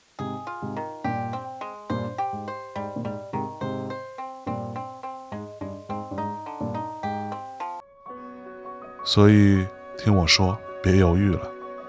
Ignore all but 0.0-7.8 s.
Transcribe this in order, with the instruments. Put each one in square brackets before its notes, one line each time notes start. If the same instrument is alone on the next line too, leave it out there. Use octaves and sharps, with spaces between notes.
[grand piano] G#2 C3 [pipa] G#4
[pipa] F4
[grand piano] G#2 C3
[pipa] D#3
[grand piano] G2 A#2 [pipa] G4
[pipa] C4
G#3
[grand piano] G2 A#2 [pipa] C5
[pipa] G4
[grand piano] G#2
[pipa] C5
[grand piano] G#2 [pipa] G3
[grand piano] A#2
[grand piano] G#2 [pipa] G3
[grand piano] G#2 C3 [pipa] D#3
[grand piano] G#2 C3 [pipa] C5
[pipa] C5
C4
[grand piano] G2 A#2 [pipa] C4
[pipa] C4
C4
[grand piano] G#2 [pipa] G#3
[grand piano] G2 [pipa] G#3
[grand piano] G#2 [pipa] C4
[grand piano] G2
[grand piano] G#2 [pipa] D#4
[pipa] D3
[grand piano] G2 A#2
[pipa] D#4
[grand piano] G#2 [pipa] G4
[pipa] C4
F3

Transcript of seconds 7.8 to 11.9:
所以听我说，别犹豫了。